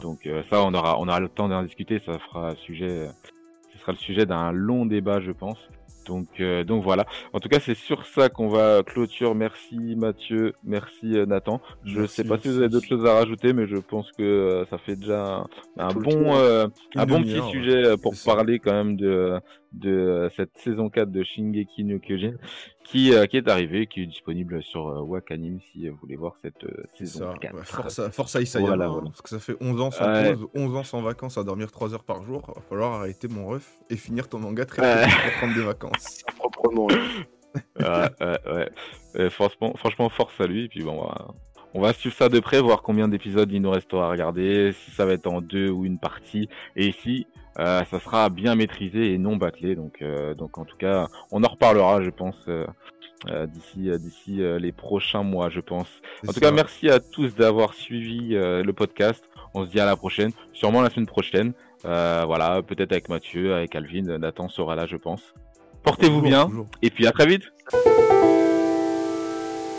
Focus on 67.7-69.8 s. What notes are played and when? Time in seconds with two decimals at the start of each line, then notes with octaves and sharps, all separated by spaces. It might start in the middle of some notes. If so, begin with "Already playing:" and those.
67.73 B4
67.86 A4
67.98 A4
68.10 G4
68.22 E4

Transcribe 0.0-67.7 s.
Donc euh, ça, on aura, on aura le temps d'en discuter. Ça fera sujet, ce sera le sujet d'un long débat, je pense. Donc, euh, donc voilà. En tout cas, c'est sur ça qu'on va clôture. Merci Mathieu, merci euh, Nathan. Je Merci, sais pas si vous avez d'autres choses à rajouter, mais je pense que euh, ça fait déjà un, bon, euh, un bon petit ouais. sujet pour parler quand même de de cette saison 4 de Shingeki no Kyojin qui euh, qui est arrivée, qui est disponible sur euh, Wakanim si vous voulez voir cette euh, C'est saison ça. 4. Ouais, force, à, force à Isayama, Voilà, voilà. parce que ça fait 11 ans sans Ouais. pause, 11 ans sans vacances à dormir 3 heures par jour. Va falloir arrêter mon ref et finir ton manga très Ouais. vite pour prendre des vacances. proprement. ouais, ouais, ouais. Euh, franchement, franchement, force à lui. Et puis bon, on va, on va suivre ça de près, voir combien d'épisodes il nous restera à regarder, si ça va être en deux ou une partie, et si ça sera bien maîtrisé et non bâclé. Donc, euh, donc en tout cas, on en reparlera, je pense, euh, euh, d'ici, euh, d'ici euh, les prochains mois, je pense. En tout cas, merci à tous d'avoir suivi euh, le podcast. On se dit à la prochaine, sûrement la semaine prochaine. Euh, voilà, peut-être avec Mathieu, avec Alvin, Nathan sera là, je pense. Portez-vous bien, et puis à très vite.